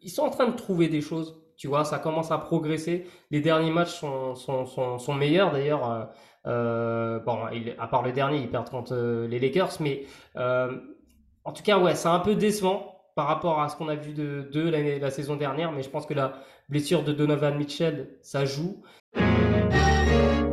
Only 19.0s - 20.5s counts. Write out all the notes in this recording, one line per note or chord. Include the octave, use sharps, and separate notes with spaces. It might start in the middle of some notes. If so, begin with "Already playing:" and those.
E2 A2 F3 F#3 G#3 A#3
D2 A3 F#4 G4 A#6
D3 A#3 G#4 C#5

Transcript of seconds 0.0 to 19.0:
ils sont en train de trouver des choses. Tu vois ça commence à progresser. Les derniers matchs sont sont sont, sont meilleurs d'ailleurs. Euh, euh, bon, il, à part le dernier, ils perdent contre euh, les Lakers, mais euh, en tout cas, ouais, c'est un peu décevant par rapport à ce qu'on a vu de de l'année, la saison dernière, mais je pense que la blessure de Donovan Mitchell, ça joue.